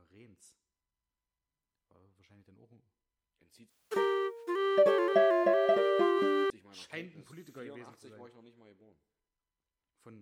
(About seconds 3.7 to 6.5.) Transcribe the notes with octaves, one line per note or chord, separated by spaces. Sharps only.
A4
G4 A#4
F4
G4
D5
G4 A4 C#5
F4
G4
C#5 E5
F4
C#5 E5
G4
E5
A#4 D5
F4
D4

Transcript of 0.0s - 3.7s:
Rehns? War wahrscheinlich dann auch ein- Entzieht